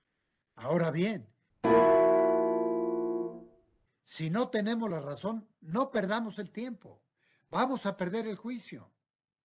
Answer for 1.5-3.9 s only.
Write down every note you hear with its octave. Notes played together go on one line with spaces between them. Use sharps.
F3 A#3 E4 F#4